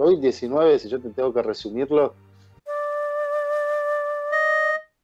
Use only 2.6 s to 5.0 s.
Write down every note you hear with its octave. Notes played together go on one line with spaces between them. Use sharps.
D5
D#5